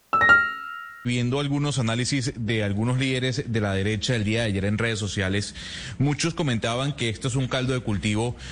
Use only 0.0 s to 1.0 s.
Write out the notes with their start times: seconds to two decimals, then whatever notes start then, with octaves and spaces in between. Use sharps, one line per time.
0.13 E6
0.21 A#6
0.29 F6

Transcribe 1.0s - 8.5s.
viendo algunos análisis de algunos líderes de la derecha el día de ayer en redes sociales, muchos comentaban que esto es un caldo de cultivo